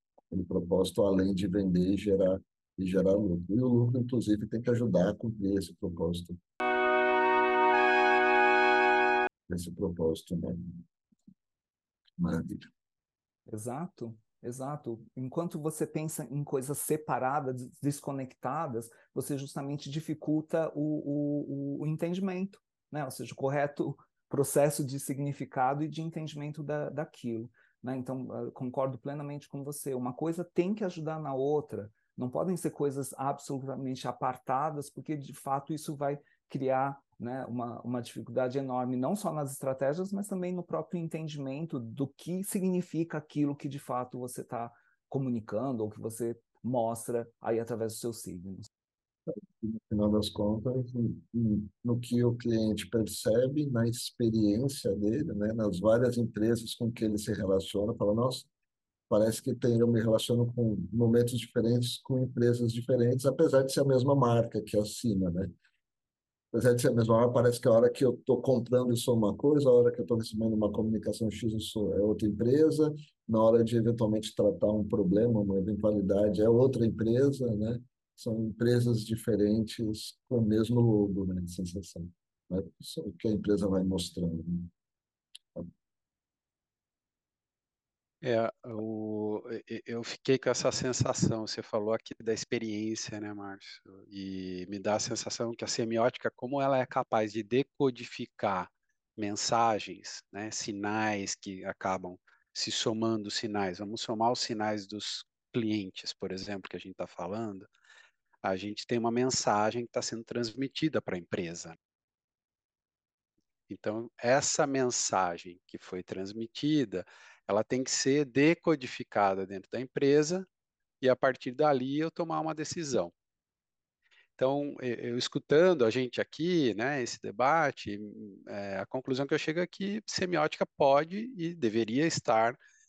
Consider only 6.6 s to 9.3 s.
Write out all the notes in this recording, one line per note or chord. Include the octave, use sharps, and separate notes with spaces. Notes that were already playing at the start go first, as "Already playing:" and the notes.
Already playing: B3 D#4 F#4
D#5
A#5
A#5
G#5
G#5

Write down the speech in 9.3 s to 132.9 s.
esse propósito né? Maravilha. Exato, exato. Enquanto você pensa em coisas separadas, desconectadas, você justamente dificulta o, o, o entendimento, né? ou seja, o correto processo de significado e de entendimento da, daquilo. Né? Então, concordo plenamente com você. Uma coisa tem que ajudar na outra. Não podem ser coisas absolutamente apartadas, porque de fato isso vai criar né, uma, uma dificuldade enorme, não só nas estratégias, mas também no próprio entendimento do que significa aquilo que de fato você está comunicando ou que você mostra aí através dos seus signos. No final das contas, no que o cliente percebe, na experiência dele, né, nas várias empresas com que ele se relaciona, fala, nossa, parece que tem, eu me relaciono com momentos diferentes, com empresas diferentes, apesar de ser a mesma marca que assina, né? Apesar de ser a mesma hora, parece que a hora que eu estou comprando isso é uma coisa, a hora que eu estou recebendo uma comunicação X é outra empresa, na hora de eventualmente tratar um problema, uma eventualidade, é outra empresa, né? São empresas diferentes com o mesmo logo, né? De sensação. Né? Isso é o que a empresa vai mostrando. Né? É, o, eu fiquei com essa sensação, você falou aqui da experiência, né, Márcio? E me dá a sensação que a semiótica, como ela é capaz de decodificar mensagens, né, sinais que acabam se somando sinais. Vamos somar os sinais dos clientes, por exemplo, que a gente está falando. A gente tem uma mensagem que está sendo transmitida para a empresa. Então, essa mensagem que foi transmitida, ela tem que ser decodificada dentro da empresa e a partir dali eu tomar uma decisão. Então, eu escutando a gente aqui, né, esse debate, é, a conclusão que eu chego é que semiótica pode e deveria estar